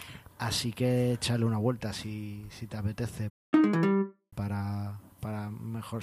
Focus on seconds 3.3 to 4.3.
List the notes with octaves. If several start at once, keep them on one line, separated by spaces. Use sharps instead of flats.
D#4
G#3
E3
G3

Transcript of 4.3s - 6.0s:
para, para mejor,